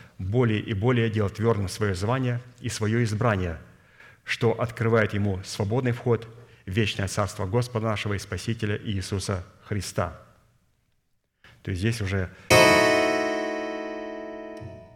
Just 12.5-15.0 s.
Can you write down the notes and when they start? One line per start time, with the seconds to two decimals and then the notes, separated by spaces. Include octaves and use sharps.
12.51 A3 D#4 E4 F#4 C5 D#5